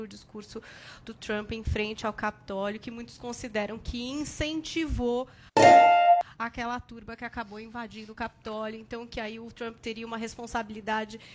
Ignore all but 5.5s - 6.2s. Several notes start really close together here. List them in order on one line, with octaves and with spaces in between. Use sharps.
A5 D#5 F5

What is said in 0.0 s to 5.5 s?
o discurso do Trump em frente ao Capitólio que muitos consideram que incentivou